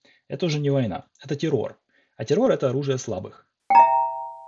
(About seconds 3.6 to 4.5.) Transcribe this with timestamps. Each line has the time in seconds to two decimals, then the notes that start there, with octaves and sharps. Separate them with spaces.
3.70 G5
3.75 A#5
3.79 E5